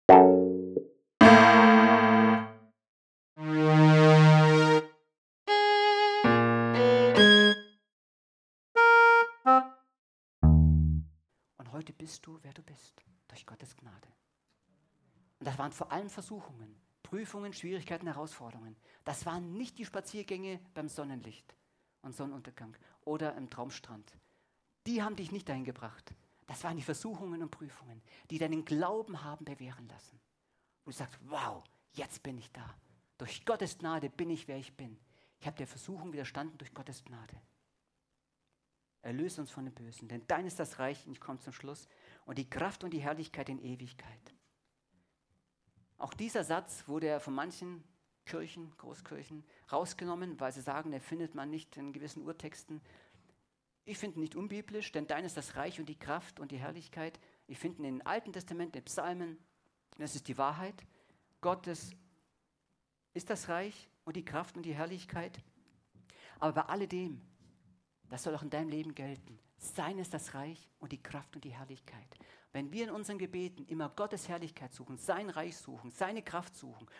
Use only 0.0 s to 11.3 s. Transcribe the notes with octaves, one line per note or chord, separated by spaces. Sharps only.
F#2 C#4 A4
A2 A3 A#3
D#3
A#4
G#4
A#2
B3
G#3 G#6
A#4
C4
D#2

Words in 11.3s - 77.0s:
Und heute bist du, wer du bist, durch Gottes Gnade. Und das waren vor allem Versuchungen, Prüfungen, Schwierigkeiten, Herausforderungen. Das waren nicht die Spaziergänge beim Sonnenlicht und Sonnenuntergang oder im Traumstrand. Die haben dich nicht dahin gebracht. Das waren die Versuchungen und Prüfungen, die deinen Glauben haben bewähren lassen. Und du sagst, wow, jetzt bin ich da. Durch Gottes Gnade bin ich, wer ich bin. Ich habe der Versuchung widerstanden durch Gottes Gnade. Erlöse uns von dem Bösen, denn dein ist das Reich, und ich komme zum Schluss, und die Kraft und die Herrlichkeit in Ewigkeit. Auch dieser Satz wurde ja von manchen Kirchen, Großkirchen, rausgenommen, weil sie sagen, den findet man nicht in gewissen Urtexten. Ich finde ihn nicht unbiblisch, denn dein ist das Reich und die Kraft und die Herrlichkeit. Ich finde ihn im Alten Testament, in den Psalmen. Das ist die Wahrheit. Gottes ist das Reich und die Kraft und die Herrlichkeit. Aber bei alledem, das soll auch in deinem Leben gelten. Sein ist das Reich und die Kraft und die Herrlichkeit. Wenn wir in unseren Gebeten immer Gottes Herrlichkeit suchen, sein Reich suchen, seine Kraft suchen